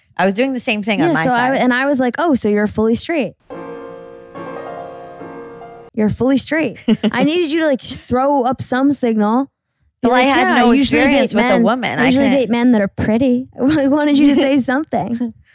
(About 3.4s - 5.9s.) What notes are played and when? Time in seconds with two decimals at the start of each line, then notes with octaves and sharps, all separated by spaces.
3.50 F3 A#3 C#4 C5
4.35 C#3 F3 A#3 C#5
4.46 C5
4.56 D#5
4.66 F5
4.78 F5
5.19 C#3 F3 A#3 C#4
5.61 F5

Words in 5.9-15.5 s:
You're fully straight. I needed you to like throw up some signal. Well, I like, had yeah, no usually experience with a woman. I I usually couldn't- date men that are pretty. I wanted you to say something.